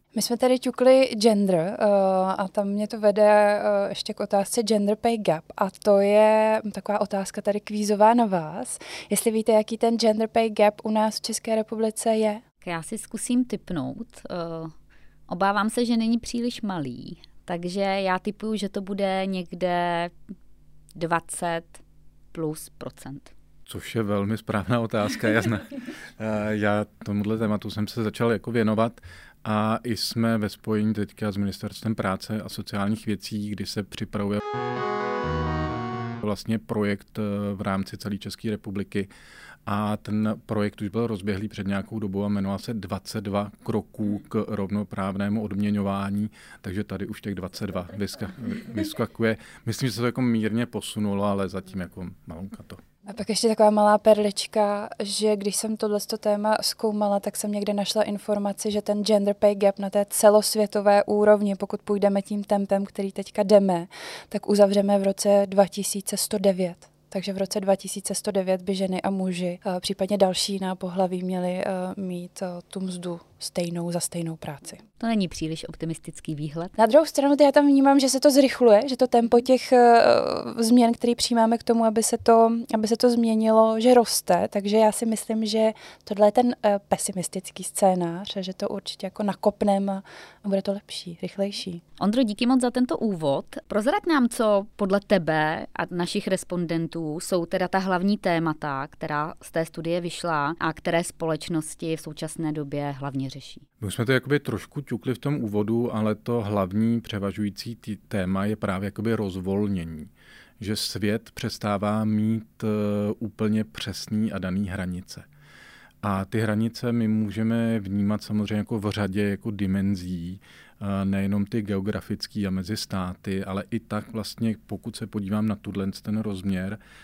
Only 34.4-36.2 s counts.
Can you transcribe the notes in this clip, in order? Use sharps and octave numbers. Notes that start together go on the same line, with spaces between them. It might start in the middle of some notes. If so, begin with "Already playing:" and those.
Already playing: G#4
B2
G#3 F#4
B3
D#2
D#4
A#2
A#2